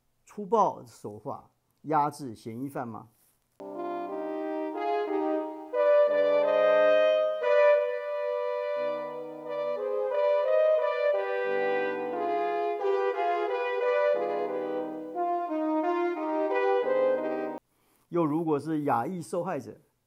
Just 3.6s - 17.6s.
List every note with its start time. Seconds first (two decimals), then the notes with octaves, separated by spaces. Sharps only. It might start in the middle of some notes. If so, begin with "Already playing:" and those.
Already playing: C3 G3 D4
3.73 F4
4.06 D#4 G4
4.73 F4 G#4
5.07 D#4 G4
5.74 B4 D5
6.08 D3 G#3 D4 B4 D5
6.42 C5 D#5
7.42 B4 D5
7.76 B4 D5
8.77 D#3 B3 D#4
9.44 B4 D5
9.77 G#4 C5
10.11 B4 D5
10.44 C5 D#5
10.78 B4 D5
11.12 G4 B4
11.46 D3 G3 B3 D#4
12.13 F4 G#4
12.80 G4 B4
13.13 F4 G#4
13.48 G4 B4
13.81 B4 D5
14.14 D#3 G3 B3 D#4 F4 G#4
14.48 G4 B4
15.15 F4
15.49 D#4
15.83 F4
16.16 D#4 G4
16.49 G4 B4
16.83 D#3 B3 D4 G#4 C5
17.16 D#4 G4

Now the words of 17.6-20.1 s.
又如果是亚裔受害者，